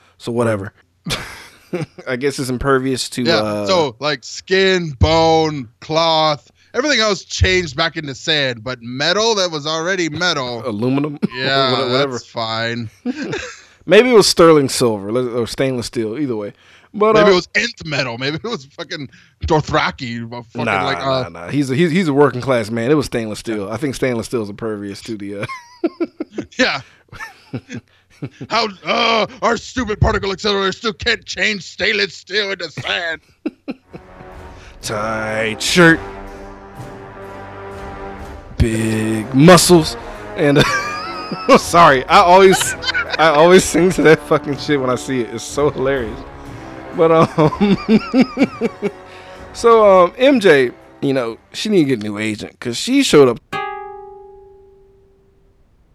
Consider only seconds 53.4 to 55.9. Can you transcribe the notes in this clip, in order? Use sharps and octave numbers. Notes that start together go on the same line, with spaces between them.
G4 G#4